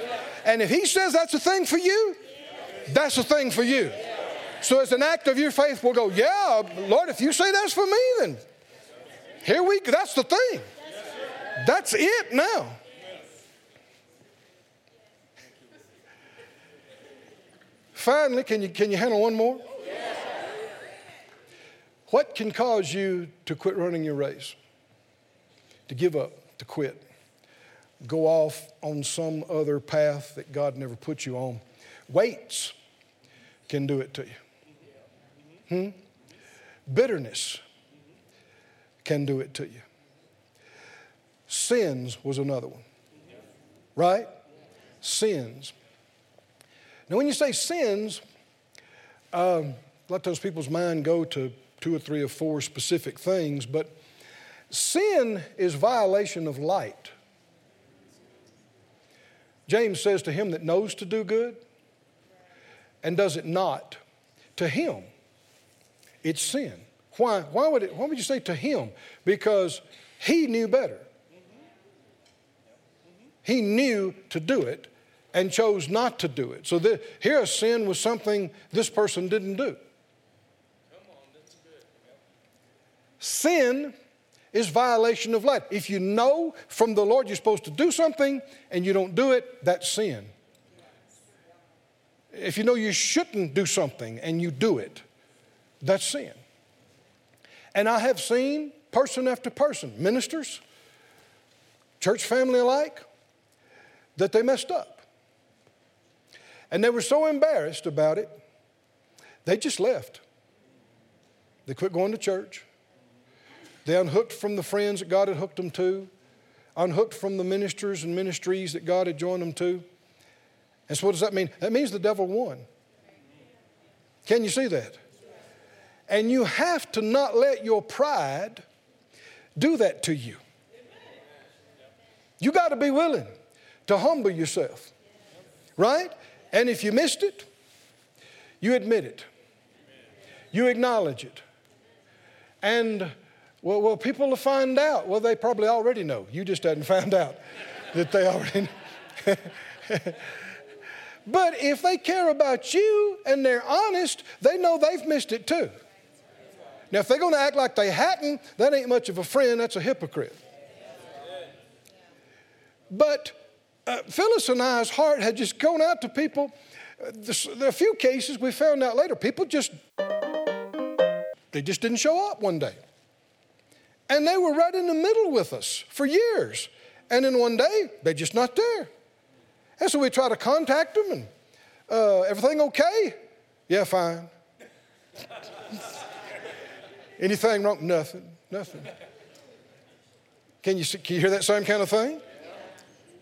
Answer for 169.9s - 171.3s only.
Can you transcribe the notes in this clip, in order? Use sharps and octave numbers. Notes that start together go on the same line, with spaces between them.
G3 D5
D#5
C4 D#4 D5
D#5
G3 A#4 D5
D#4
C4
F3 C5 D#5